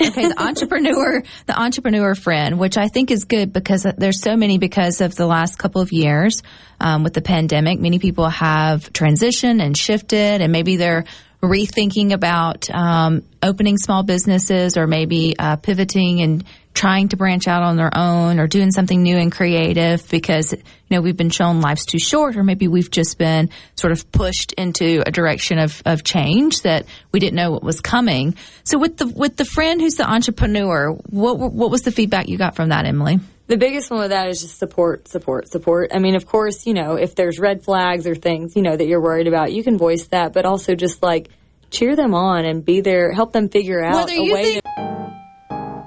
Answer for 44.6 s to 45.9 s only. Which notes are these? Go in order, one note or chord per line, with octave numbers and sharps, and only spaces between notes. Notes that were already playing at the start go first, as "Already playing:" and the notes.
G#5
G#2 D#3 F#3 A3 G5
C2 C3 D#3 G#3 G#5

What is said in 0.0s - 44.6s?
Okay, the entrepreneur, the entrepreneur friend, which I think is good because there's so many because of the last couple of years um, with the pandemic. Many people have transitioned and shifted, and maybe they're rethinking about um, opening small businesses or maybe uh, pivoting and trying to branch out on their own or doing something new and creative because you know we've been shown life's too short or maybe we've just been sort of pushed into a direction of, of change that we didn't know what was coming. So with the with the friend who's the entrepreneur what what was the feedback you got from that Emily The biggest one with that is just support, support, support. I mean, of course, you know, if there's red flags or things, you know, that you're worried about, you can voice that, but also just like cheer them on and be there, help them figure out Whether a you way think